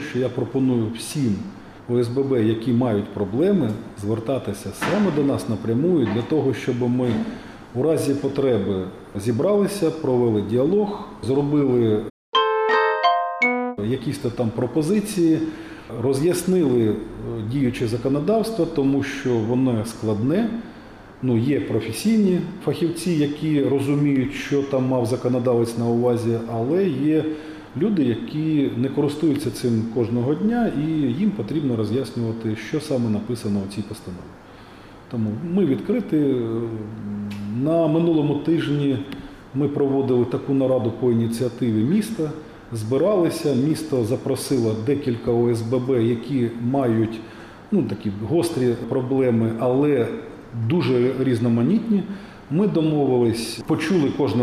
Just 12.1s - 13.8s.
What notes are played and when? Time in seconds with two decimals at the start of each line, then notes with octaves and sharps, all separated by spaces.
12.35 A4 C5 C6
12.69 C5 D#5 A#5
13.04 F5 C6
13.42 B3 C#7